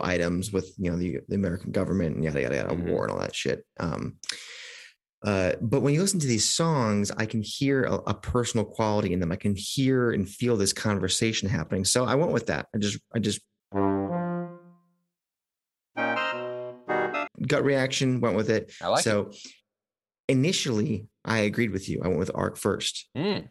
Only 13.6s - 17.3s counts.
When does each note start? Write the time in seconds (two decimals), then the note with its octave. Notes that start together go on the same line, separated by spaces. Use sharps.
13.73 G2
14.08 F3
15.97 A#2 C#4 D#4 G5
16.16 C5 D#5 A#5 C6 E6 F6
16.32 B2
16.88 B2 D#3 G3 D#4 F#4 G#4
17.14 D4 E5 F5 D#6 E6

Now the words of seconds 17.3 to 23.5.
gut reaction went with it. I like so initially, I agreed with you. I went with Arc first. Mm.